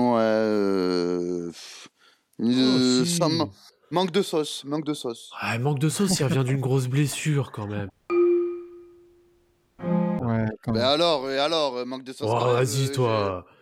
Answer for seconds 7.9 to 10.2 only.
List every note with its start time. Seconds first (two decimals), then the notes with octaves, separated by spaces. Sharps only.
8.10 F4
9.79 F3 G#3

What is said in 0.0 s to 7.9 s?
euh, euh, Oh, si. ça man- manque de sauce, manque de sauce. Ah, il manque de sauce, il revient d'une grosse blessure quand même.